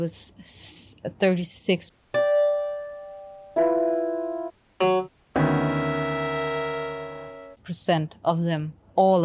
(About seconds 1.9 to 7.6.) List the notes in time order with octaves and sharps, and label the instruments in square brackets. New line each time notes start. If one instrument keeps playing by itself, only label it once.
[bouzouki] D5 [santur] G5 D6
[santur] E4 F4 B4
[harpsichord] F#3
[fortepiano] D2 D#3 B3 [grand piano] C#4 [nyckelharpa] A#4 E5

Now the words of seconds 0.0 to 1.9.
was thirty six